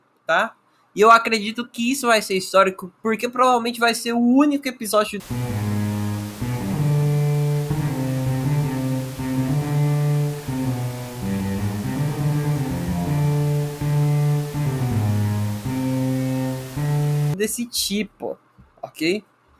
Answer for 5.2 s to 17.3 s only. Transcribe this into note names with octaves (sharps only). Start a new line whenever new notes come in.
B2
G#2
B2
G2
D#3
D3
D#3
D3
C3
C3
D3
C3
C3
C3
D3
D3
C3
B2
G2
G2
G#2
C3
D3
D#3
D3
D3
D3
C3
F2
F2
D3
D3
D3
C3
B2
G#2
C3
D3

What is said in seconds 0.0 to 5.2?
tá? E eu acredito que isso vai ser histórico porque provavelmente vai ser o único episódio